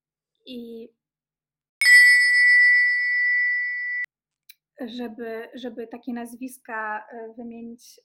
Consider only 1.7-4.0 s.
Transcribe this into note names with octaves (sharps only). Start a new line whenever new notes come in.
B6 C#7